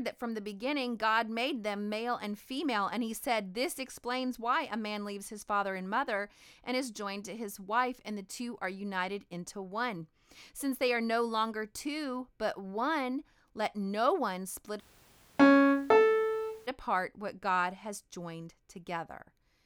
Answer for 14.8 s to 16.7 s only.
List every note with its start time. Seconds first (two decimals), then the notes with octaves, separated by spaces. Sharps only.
15.39 C#4
15.90 A4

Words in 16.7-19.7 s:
apart what God has joined together.